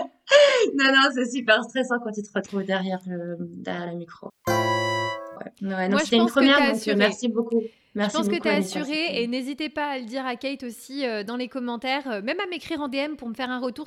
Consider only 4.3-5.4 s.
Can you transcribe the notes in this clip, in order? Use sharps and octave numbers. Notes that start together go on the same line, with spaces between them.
A2 E4 F4 C5 C#5 G5 B5